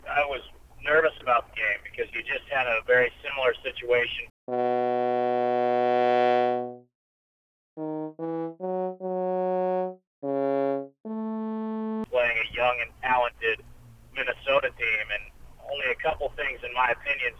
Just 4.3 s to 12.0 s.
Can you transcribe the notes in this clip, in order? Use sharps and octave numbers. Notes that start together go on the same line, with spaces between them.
B2
D#3
E3
F#3
F#3
C#3
A3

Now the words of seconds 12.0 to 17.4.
playing a young and talented Minnesota team, and only a couple things, in my opinion,